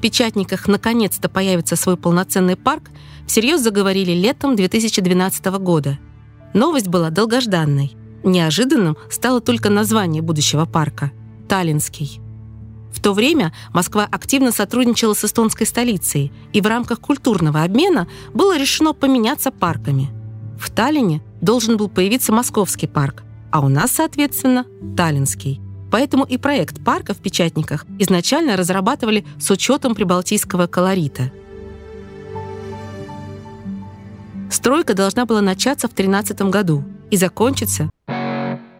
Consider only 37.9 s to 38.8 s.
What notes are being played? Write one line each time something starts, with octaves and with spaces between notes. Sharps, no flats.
C#3 F#3 A#3 C#5 F#5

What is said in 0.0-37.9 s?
печатниках наконец-то появится свой полноценный парк, всерьез заговорили летом 2012 года. Новость была долгожданной. Неожиданным стало только название будущего парка– Таллинский. В то время Москва активно сотрудничала с эстонской столицей, и в рамках культурного обмена было решено поменяться парками. В Таллине должен был появиться московский парк, а у нас, соответственно, Таллинский. Поэтому и проект парка в Печатниках изначально разрабатывали с учетом прибалтийского колорита. Стройка должна была начаться в 2013 году и закончиться